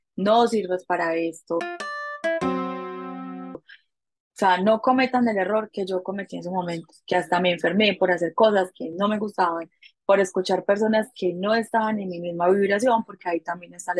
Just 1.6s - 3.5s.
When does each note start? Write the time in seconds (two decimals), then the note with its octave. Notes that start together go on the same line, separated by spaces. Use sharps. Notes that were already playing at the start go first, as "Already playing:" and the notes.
1.61 F4
1.80 D5
2.24 E4
2.41 F#3 C4 C5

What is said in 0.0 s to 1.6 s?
no sirves para esto.